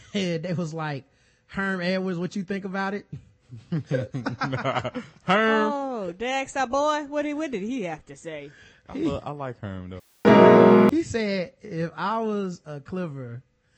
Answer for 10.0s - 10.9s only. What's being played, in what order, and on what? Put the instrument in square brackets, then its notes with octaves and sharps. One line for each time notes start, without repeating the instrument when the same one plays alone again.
[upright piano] B2 A#3 E4 A#4 [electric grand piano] G#3
[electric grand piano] F#3
G#3
F#3